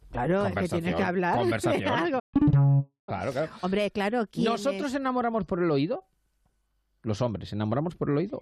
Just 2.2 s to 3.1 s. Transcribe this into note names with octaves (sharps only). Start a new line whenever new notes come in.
C#4
D4
D3
C#3